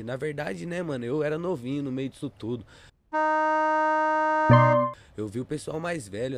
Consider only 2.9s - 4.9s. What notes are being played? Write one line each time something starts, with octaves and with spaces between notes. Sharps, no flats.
D#4
B2 D5 C6